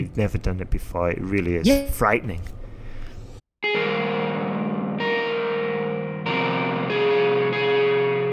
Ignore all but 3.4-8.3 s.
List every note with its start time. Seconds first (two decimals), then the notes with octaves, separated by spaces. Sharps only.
3.64 G#4
3.74 G2 D#3 A#3 A#4
5.00 A#4
6.26 C3 F3 C4 A#4
6.90 G#4
7.53 G#4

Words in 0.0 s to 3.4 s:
you've never done it before. It really is Yeah. frightening.